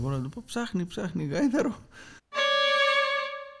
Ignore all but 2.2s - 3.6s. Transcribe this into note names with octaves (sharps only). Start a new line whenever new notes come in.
C#5 D5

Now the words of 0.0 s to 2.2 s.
μπορώ να του πω ψάχνει ψάχνει γάιδαρο